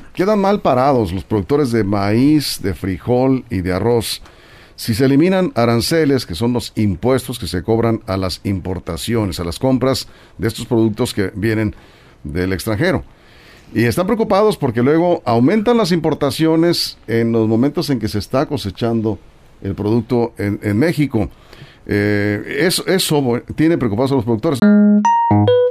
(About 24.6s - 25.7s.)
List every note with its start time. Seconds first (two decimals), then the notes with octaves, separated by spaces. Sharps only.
24.62 G#3
25.05 A#5
25.31 G#2
25.48 B4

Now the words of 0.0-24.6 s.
Quedan mal parados los productores de maíz, de frijol y de arroz. Si se eliminan aranceles, que son los impuestos que se cobran a las importaciones, a las compras de estos productos que vienen del extranjero. Y están preocupados porque luego aumentan las importaciones en los momentos en que se está cosechando el producto en, en México. Eh, eso, eso tiene preocupados a los productores.